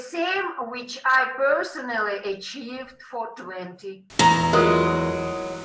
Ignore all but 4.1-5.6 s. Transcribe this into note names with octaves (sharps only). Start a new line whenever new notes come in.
E2 A#5
F#3 G#3 F4 A#4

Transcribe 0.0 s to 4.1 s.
same which I personally achieved for 20